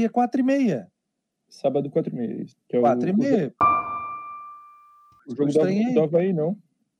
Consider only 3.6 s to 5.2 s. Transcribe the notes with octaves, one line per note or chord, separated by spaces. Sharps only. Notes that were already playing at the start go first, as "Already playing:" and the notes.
D6